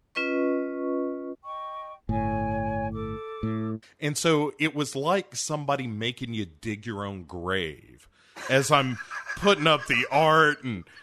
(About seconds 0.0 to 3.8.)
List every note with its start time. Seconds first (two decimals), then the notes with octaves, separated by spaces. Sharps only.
0.15 C#4 F4 B4 D#5 C#6
1.43 D#5 G5 C#6
2.09 G1 A2 C#5 G5 G#5
2.93 A4 D6
3.43 A2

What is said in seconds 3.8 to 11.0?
And so it was like somebody making you dig your own grave as I'm putting up the art and